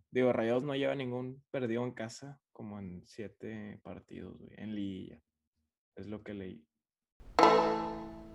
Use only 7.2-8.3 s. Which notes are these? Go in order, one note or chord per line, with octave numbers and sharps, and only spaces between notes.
E3 A3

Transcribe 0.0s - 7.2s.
Digo, Rayados no lleva ningún perdido en casa, como en siete partidos, en liguilla. Es lo que leí.